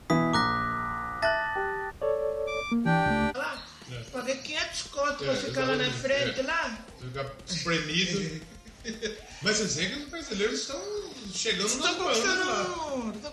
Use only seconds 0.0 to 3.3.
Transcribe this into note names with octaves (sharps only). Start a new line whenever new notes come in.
B2 E3 E4 D#6 B6
A#1 A#5 D6 F#6 A#6
E5 A5 F#6 A6 A#6
G4
A4 C#5 D5
D6
A#3
E3 D4 G4 G5
C#2 A3